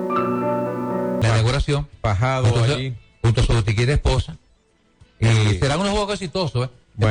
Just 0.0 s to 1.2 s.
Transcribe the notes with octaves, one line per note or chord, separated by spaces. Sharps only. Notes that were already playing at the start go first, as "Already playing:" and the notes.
Already playing: F#3 B3 D4
D6
B2 E6
D4
B3
F#3